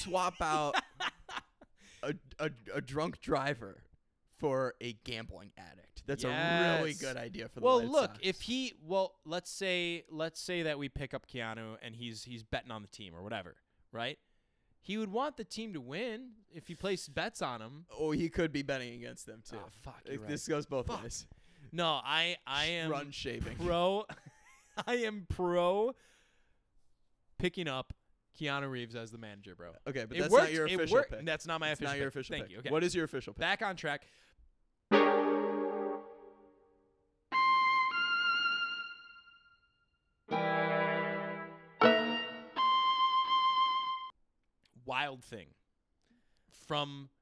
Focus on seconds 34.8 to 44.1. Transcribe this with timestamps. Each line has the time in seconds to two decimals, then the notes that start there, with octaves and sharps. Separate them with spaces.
34.91 G#3 D4 G4 G#4 A#4 C#5
37.33 C6
37.94 F6
40.31 E3 G3 E4 A#4 G5 G#5
41.81 D#2 A#3 A4 B4 E5 A#5
42.57 C6
43.27 C6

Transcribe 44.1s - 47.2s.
Wild thing from